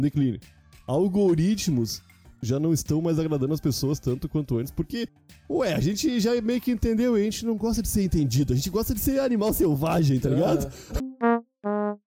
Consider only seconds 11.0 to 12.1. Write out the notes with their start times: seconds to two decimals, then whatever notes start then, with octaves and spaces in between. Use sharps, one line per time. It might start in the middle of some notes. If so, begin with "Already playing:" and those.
Already playing: C4
11.22 A#3
11.65 G#3